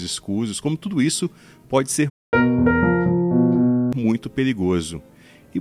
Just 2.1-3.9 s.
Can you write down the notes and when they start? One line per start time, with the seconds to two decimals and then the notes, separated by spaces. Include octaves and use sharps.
2.33 B2 A#4
2.58 E2
2.66 A#4
2.82 F3
3.06 F3
3.31 B2
3.55 B2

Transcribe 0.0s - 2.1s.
escusos, como tudo isso pode ser